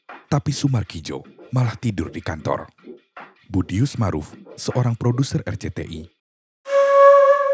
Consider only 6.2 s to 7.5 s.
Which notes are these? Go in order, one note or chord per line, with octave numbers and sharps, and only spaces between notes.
C#5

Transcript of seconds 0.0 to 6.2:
Tapi Sumarkijo malah tidur di kantor. Budius Maruf, seorang produser RCTI,